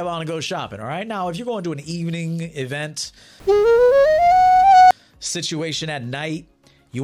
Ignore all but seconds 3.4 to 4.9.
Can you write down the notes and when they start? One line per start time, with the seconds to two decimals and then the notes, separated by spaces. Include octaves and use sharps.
3.47 G4
3.52 G#4
3.64 A#4
3.78 B4
3.92 C#5
4.05 D#5
4.19 F5
4.32 F#5
4.64 G5
4.73 F#5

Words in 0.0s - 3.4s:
on and go shopping. All right. Now, if you're going to an evening event